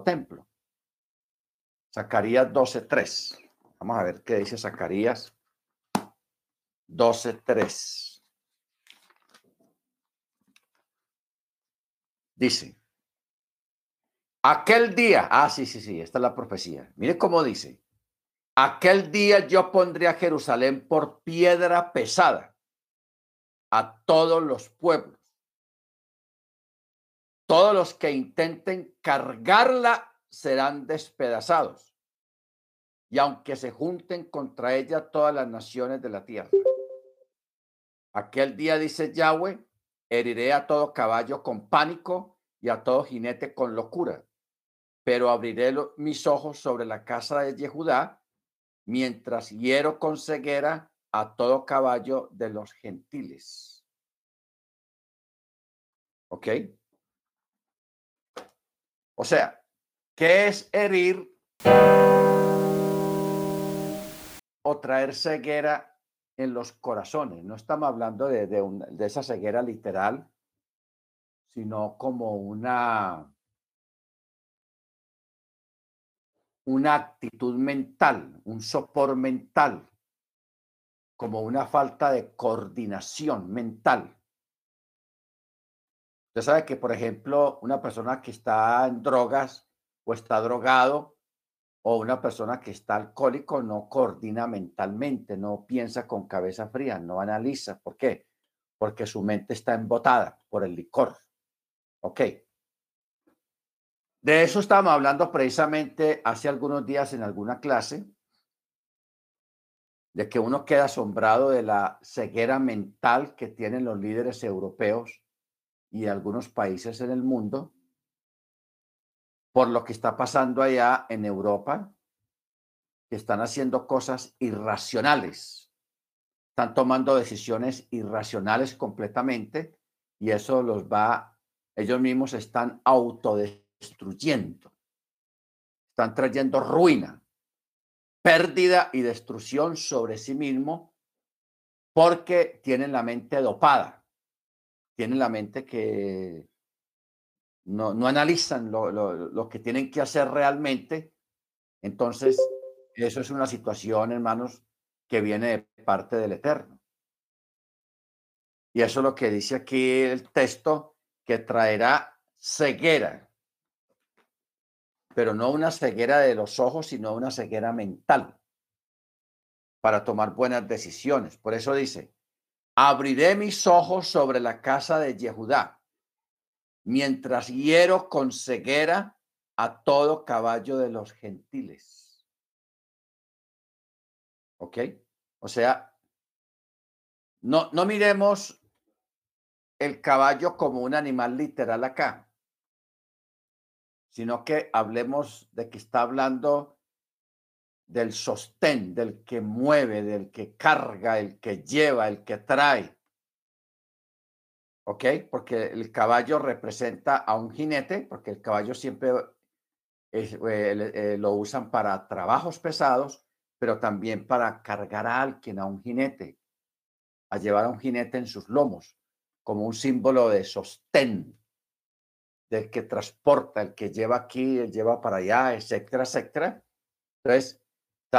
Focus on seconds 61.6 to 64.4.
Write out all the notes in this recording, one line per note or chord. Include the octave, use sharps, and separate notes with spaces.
D#3 G3 B3 C4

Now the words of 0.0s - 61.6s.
templo. Zacarías 12.3. Vamos a ver qué dice Zacarías 12.3. Dice, aquel día, ah, sí, sí, sí, esta es la profecía. Mire cómo dice, aquel día yo pondré a Jerusalén por piedra pesada a todos los pueblos. Todos los que intenten cargarla serán despedazados. Y aunque se junten contra ella todas las naciones de la tierra. Aquel día, dice Yahweh, Heriré a todo caballo con pánico y a todo jinete con locura, pero abriré mis ojos sobre la casa de Yehudá mientras hiero con ceguera a todo caballo de los gentiles. ¿Ok? O sea, ¿qué es herir